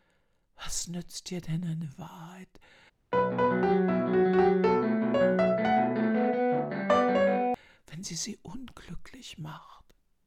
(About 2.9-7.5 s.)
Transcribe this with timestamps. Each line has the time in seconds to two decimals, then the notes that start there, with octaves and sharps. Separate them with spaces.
3.13 B1 B4
3.32 B2
3.38 B4
3.51 F#3
3.63 G4
3.69 F#3
3.88 B2 E4
4.07 F#3
4.13 F#4
4.25 F#3
4.33 F#4
4.39 G4
4.45 F#3
4.64 B2 A4
4.82 A3
5.02 B2
5.14 C#5
5.20 F#3
5.39 B1 E5
5.58 A3
5.65 F#5
5.77 B2
5.96 A3
6.14 B3
6.33 B3
6.52 D2
6.71 G3
6.90 B3 D5
7.08 G3
7.15 C#5
7.27 B3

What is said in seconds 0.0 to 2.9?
Was nützt dir denn eine Wahrheit,